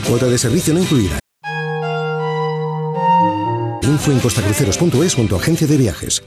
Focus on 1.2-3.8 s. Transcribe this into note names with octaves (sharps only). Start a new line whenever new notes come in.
D#3 G#5
F5
B5
F3 A#5
G#2
A#2